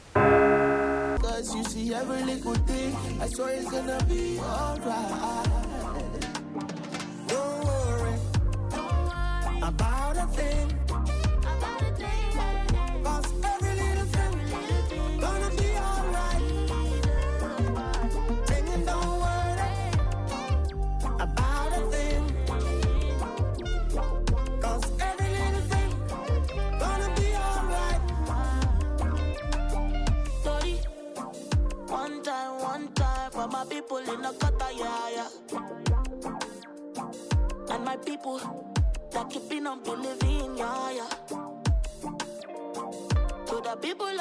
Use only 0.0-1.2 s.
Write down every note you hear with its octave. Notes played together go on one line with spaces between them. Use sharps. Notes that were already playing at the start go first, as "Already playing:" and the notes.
C#2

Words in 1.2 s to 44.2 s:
Cause you see every little thing. I swear it's gonna be alright. Don't worry about a thing. In the gutter, yeah, yeah. And my people that keeping on believing, yeah, yeah. To the people